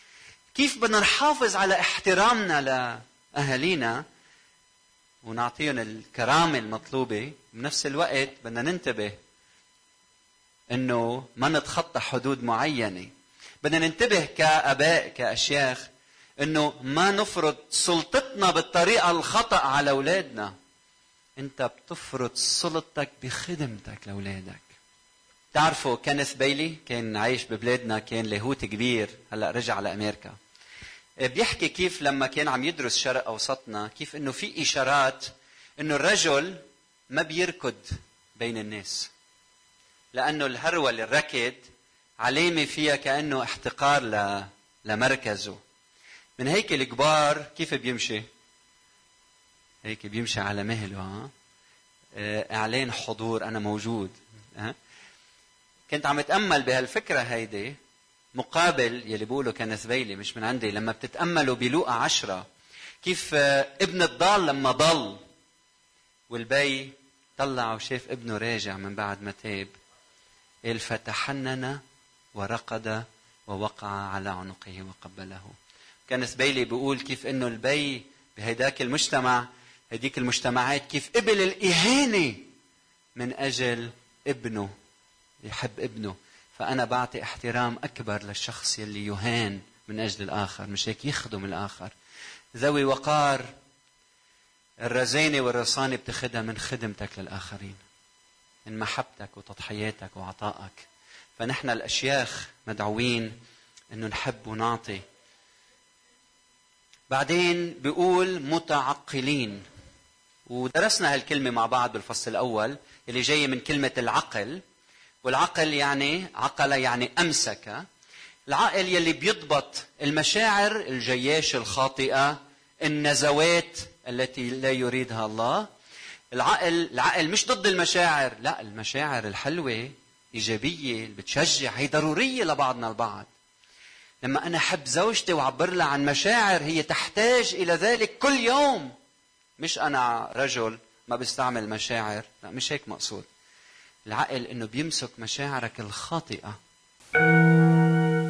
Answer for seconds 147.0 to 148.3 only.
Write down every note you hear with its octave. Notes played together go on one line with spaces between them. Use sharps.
E3 A#4 F#5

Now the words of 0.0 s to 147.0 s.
كيف بدنا نحافظ على احترامنا لأهالينا ونعطيهم الكرامة المطلوبة. بنفس الوقت بدنا ننتبه إنه ما نتخطى حدود معينة. بدنا ننتبه كآباء كأشياخ إنه ما نفرض سلطتنا بالطريقة الخطأ على أولادنا. أنت بتفرض سلطتك بخدمتك لأولادك. تعرفوا كينيث بيلي كان عايش ببلادنا كان لاهوت كبير هلأ رجع لأمريكا. بيحكي كيف لما كان عم يدرس شرق أوسطنا كيف إنه في إشارات إنه الرجل ما بيركض بين الناس لأنه الهرول الركض علامة فيها كأنه احتقار ل... لمركزه. من هيك الكبار كيف بيمشي؟ هيك بيمشي على مهله ها؟ آه، إعلان حضور أنا موجود ها؟ كنت عم أتأمل بهالفكرة هيدي. مقابل يلي بيقولوا كنث بيلي مش من عندي. لما بتتأملوا بلوقا عشرة كيف ابن الضال لما ضل والبي طلع وشاف ابنه راجع من بعد ما تاب قال فتحنن وركض ووقع على عنقه وقبله. كنث بيلي بيقول كيف إنه البي بهيداك المجتمع هديك المجتمعات كيف قبل الإهانة من أجل ابنه يحب ابنه. فأنا بعطي احترام أكبر للشخص يلي يهان من أجل الآخر مش هيك؟ يخدم الآخر. ذوي وقار الرزانة والرصانة بتاخدها من خدمتك للآخرين من محبتك وتضحياتك وعطائك. فنحن الأشياخ مدعوين أنه نحب ونعطي. بعدين بيقول متعقلين. ودرسنا هالكلمة مع بعض بالفصل الأول اللي جاية من كلمة العقل. والعقل يعني عقل يعني أمسك. العقل يلي بيضبط المشاعر الجياش الخاطئة النزوات التي لا يريدها الله. العقل العقل مش ضد المشاعر لا المشاعر الحلوة إيجابية اللي بتشجع هي ضرورية لبعضنا البعض. لما أنا أحب زوجتي وأعبر لها عن مشاعر هي تحتاج إلى ذلك كل يوم. مش أنا رجل ما بستعمل مشاعر لا مش هيك مقصود. العقل إنه بيمسك مشاعرك الخاطئة.